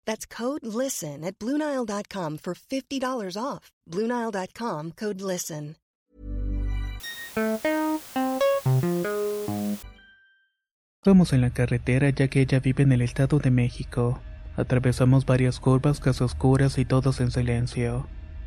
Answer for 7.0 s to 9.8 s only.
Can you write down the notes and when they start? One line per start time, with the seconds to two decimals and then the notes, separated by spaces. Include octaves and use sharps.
7.03 A#6
7.37 A3
7.65 D#4
8.16 C4
8.41 C#5
8.66 C3
8.83 F3
9.04 G#3
9.48 G#2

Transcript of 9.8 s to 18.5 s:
Vamos en la carretera ya que ella vive en el Estado de México. Atravesamos varias curvas, casas oscuras y todos en silencio.